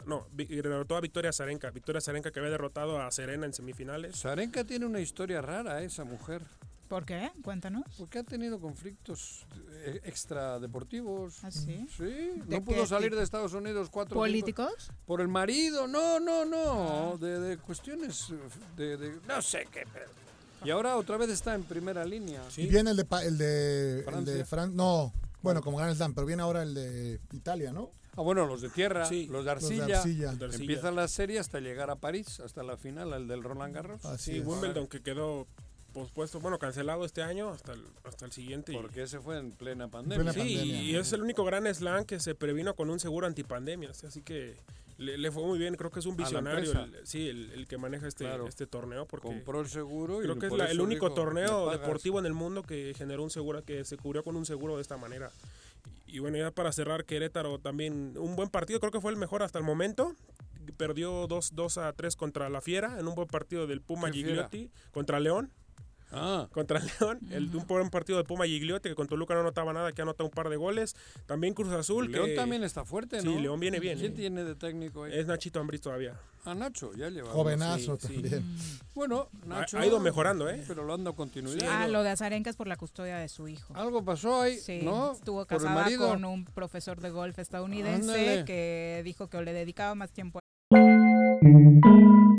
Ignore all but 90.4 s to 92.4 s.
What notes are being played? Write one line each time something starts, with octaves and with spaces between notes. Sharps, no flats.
A3 C5 F#5 C7
D3 D#3
G#3 A#3 B5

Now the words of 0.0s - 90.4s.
No, derrotó a Victoria Zarenka. Victoria Zarenka que había derrotado a Serena en semifinales. Zarenka tiene una historia rara, esa mujer. ¿Por qué? Cuéntanos. Porque ha tenido conflictos eh, extradeportivos. ¿Ah, sí? Sí. No pudo salir de Estados Unidos cuatro ¿Políticos? Por el marido, no, no, no. Ah. De, cuestiones de, No sé qué. pero. Y ahora otra vez está en primera línea. ¿sí? Y viene el de, el de, Francia. No, bueno, como Grand Slam, pero viene ahora el de Italia, ¿no? Ah, bueno, los de tierra, sí. los, de arcilla, los, de arcilla. Empieza la serie hasta llegar a París, hasta la final, el del Roland Garros. Así. Wimbledon que quedó pospuesto, bueno, cancelado este año hasta el, hasta el siguiente. Porque ese fue en plena pandemia. sí, y es el único gran slam que se previno con un seguro antipandemia, así que le, fue muy bien, creo que es un visionario, el, sí, el, que maneja este, este torneo. Porque Compró el seguro y Creo que es la, el único torneo deportivo en el mundo que generó un seguro, que se cubrió con un seguro de esta manera. Y, bueno, ya para cerrar, Querétaro también, un buen partido, creo que fue el mejor hasta el momento perdió 2, 2 a 3 contra la Fiera en un buen partido del Puma Gigliotti contra León ah. contra León. El, un, partido de Puma Gigliotti que con Toluca no anotaba nada, que anota un par de goles. También Cruz Azul. León también está fuerte, ¿no? Sí, León viene bien. ¿Quién tiene de técnico ahí? Es Nachito Ambris todavía. A Nacho, ya llevamos. Jovenazo también. Bueno, Nacho. Ha, ido mejorando, ¿eh? Pero lo anda continuidad. Ah, lo de Azarenkas por la custodia de su hijo. Algo pasó ahí, ¿no? Estuvo casada con un profesor de golf estadounidense que dijo que le dedicaba más tiempo